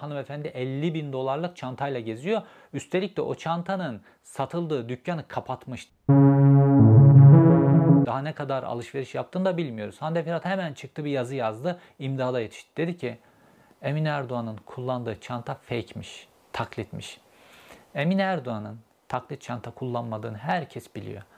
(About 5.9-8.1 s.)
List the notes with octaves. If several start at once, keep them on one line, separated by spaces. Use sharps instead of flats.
C#3
A2
C#3
C#3
E3
C#3
E3
C#3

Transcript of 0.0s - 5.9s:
Hanımefendi 50 bin dolarlık çantayla geziyor. Üstelik de o çantanın satıldığı dükkanı kapatmış.